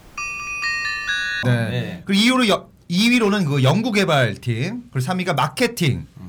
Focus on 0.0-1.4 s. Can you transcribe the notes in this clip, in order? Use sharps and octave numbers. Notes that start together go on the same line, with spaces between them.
D6 D#7
D6
D#7
D6 A#6
D6 A6
F#6 G#6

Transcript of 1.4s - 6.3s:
네. 네. 그리고 2위로 여, 2위로는 그 연구 개발팀, 그리고 3위가 마케팅,